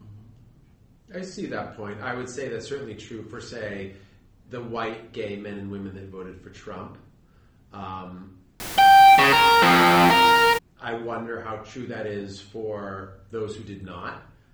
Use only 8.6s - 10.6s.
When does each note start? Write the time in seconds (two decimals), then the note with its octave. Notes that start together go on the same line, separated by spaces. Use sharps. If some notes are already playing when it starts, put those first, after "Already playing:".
8.78 G5
9.19 C#3
9.32 A#4
9.62 F2 F3
10.11 A#4